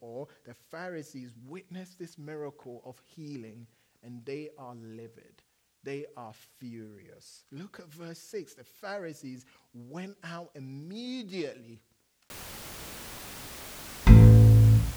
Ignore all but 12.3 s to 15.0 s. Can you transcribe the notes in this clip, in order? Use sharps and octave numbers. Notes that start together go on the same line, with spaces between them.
A1 D2